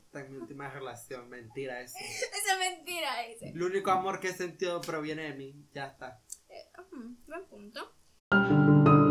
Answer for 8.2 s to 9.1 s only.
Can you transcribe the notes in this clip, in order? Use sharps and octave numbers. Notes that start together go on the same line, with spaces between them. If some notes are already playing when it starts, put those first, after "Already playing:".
G3 F6
D3
D3
D3 D#6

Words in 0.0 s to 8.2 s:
en mi última relación. Mentira eso. Esa es mentira ese. El único amor que he sentido proviene de mí. Ya está. Eh, ujú, buen punto.